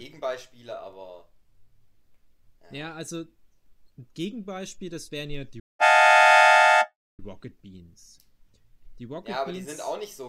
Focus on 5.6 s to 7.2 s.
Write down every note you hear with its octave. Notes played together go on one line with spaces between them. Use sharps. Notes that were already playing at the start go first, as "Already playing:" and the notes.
D#5 F5 F#5 G#5 A5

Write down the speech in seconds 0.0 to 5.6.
Gegenbeispiele, aber. Ja, also ein Gegenbeispiel, das wären ja die